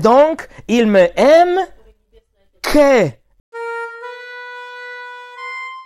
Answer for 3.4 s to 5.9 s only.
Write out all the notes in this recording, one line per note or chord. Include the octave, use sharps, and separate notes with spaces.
A#4
B4
C6